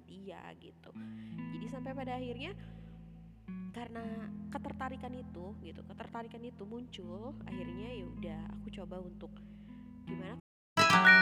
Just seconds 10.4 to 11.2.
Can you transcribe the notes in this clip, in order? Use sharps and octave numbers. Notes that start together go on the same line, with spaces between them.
E4 E5 G#5
F#3 G4
F#6 A#6 D7